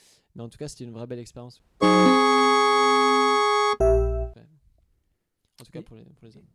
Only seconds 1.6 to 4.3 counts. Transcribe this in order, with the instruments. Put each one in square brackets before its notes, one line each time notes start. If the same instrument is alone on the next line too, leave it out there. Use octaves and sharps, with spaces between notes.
[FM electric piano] F#3 D#4 C5 [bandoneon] G#4 C#6
[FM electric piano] C4
A#1 G4 E5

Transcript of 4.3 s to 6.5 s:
ouais. En tout cas, Et- pour les, pour les hommes.